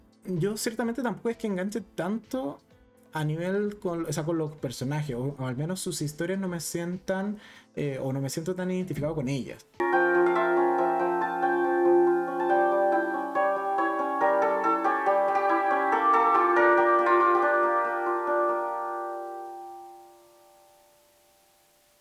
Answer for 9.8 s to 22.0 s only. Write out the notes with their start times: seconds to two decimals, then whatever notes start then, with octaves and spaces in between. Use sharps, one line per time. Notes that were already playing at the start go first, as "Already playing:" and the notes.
Already playing: C#4 F4 A#4
9.92 F3 G5
10.15 F3
10.26 F5
10.35 F4 E5
10.57 C#4
10.78 F3 E5
10.99 F3 G5
11.21 F4 A5
11.42 C#4 G5
11.64 F3
11.85 F3
12.07 F4
12.28 C#4
12.40 A5
12.49 G3 G5
12.71 G3
12.92 E4 G5
13.14 C#4
13.35 G3 C#5
13.56 G3
13.78 E4 C#5
13.99 C#4
14.21 G3 A#4
14.42 G3 A4
14.64 E4 A4
14.84 C#4 G4
15.06 G3 G4
15.28 G3
15.35 G4
15.49 E4
15.71 C#4
15.92 A#3 A4
16.13 A#3 A4
16.34 F4 G4
16.56 D4 A#4
16.77 A#3 G4
16.99 A#3
17.06 F4
17.20 F4
17.35 G4
17.42 D4
17.63 A#3
17.85 A#3
18.06 F4
18.27 D4
18.49 A#3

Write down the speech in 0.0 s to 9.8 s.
yo ciertamente tampoco es que enganche tanto a nivel con, o con los personajes, o, al menos sus historias no me sientan, eh, o no me siento tan identificado con ellas.